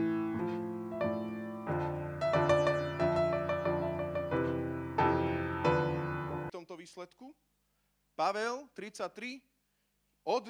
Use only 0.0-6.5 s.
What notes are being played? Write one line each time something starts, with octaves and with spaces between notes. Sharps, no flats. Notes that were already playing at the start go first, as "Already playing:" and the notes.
Already playing: A2 E3
A2 F3
E5
A2 F3 D5
F2 D3 F3
E5
F2 D3 F3 D5
D5
D5
F2 D3 F3 E5
E5
D5
D5
F2 D3 F3 D5
E5
D5
D5
F2 C3 E3 B4
F2 C3 E3 A4
E2 D3 F3 B4
D3 F3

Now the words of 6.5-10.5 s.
tomto výsledku? Pavel 33 od